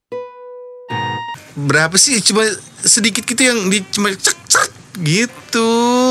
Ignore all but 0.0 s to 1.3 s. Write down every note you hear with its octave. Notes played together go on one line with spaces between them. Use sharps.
B4
G#2 B2 D#3 A#5